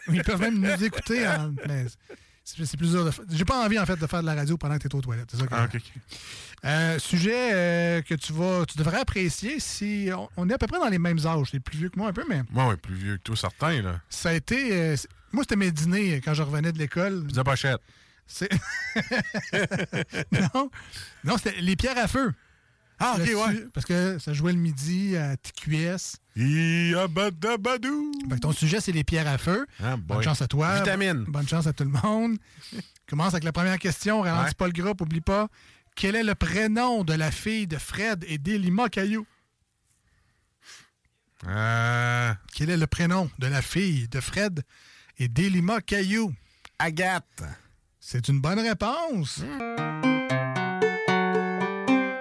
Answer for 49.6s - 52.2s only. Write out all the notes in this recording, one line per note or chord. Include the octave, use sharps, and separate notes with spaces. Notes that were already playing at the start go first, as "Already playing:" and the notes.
Already playing: A#3
D#3
C4
C3
F#3
A4
F#3
A4
G3
C4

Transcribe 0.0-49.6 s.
Ils peuvent même nous écouter. En... mais c'est plus dur de. J'ai pas envie, en fait, de faire de la radio pendant que tu es aux toilettes. C'est ça que- Ah. Euh, sujet euh, que tu vas, tu devrais apprécier si on, on est à peu près dans les mêmes âges. T'es plus vieux que moi un peu, mais Moi, ouais, plus vieux que toi, certains, là. ça a été. euh, moi, c'était mes dîners quand je revenais de l'école. Pizza pochette. C'est. non, non, c'était les pierres à feu. Ah, ok, ouais. Parce que ça jouait le midi à TQS. Iabadabadou. Fait que ton sujet, c'est les pierres à feu. Ah, Bonne chance à toi. Vitamine. Bonne chance à tout le monde. Commence avec la première question. Ralentis Ouais. pas le groupe, oublie pas. Quel est le prénom de la fille de Fred et d'Elima Caillou? Euh, Quel est le prénom de la fille de Fred et d'Elima Caillou? Agathe. C'est une bonne réponse.